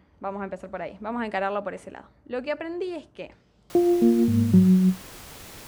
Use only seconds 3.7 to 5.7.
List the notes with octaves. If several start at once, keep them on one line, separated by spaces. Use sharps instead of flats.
F4
A#3
G#2
F#3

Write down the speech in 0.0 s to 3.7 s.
vamos a empezar por ahí, vamos a encararlo por ese lado. Lo que aprendí es que